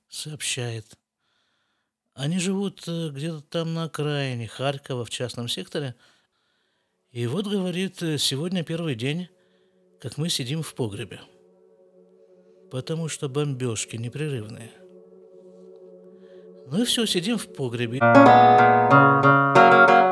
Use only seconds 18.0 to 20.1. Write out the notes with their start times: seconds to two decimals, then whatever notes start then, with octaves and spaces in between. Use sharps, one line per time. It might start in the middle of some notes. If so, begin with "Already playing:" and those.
Already playing: A#2
18.15 C#4
18.26 G#3 B3
18.58 A#2
18.91 C#3
19.23 C#3
19.55 F#3 A#3
19.71 A#3
19.88 F#3 A#3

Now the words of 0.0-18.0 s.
сообщает. Они живут э, где-то там на окраине Харькова, в частном секторе. И вот, говорит, сегодня первый день, как мы сидим в погребе. Потому что бомбежки непрерывные. Ну и все, сидим в погребе